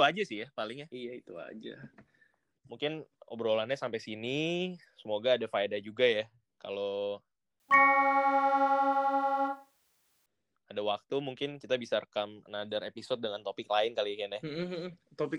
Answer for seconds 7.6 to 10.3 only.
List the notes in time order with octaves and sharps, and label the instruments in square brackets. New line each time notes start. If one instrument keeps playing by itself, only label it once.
[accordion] C#4 [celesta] C#6 A#6 C#7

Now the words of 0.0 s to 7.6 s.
aja sih ya paling ya. iya itu aja Mungkin obrolannya sampai sini. Semoga ada faedah juga ya. Kalau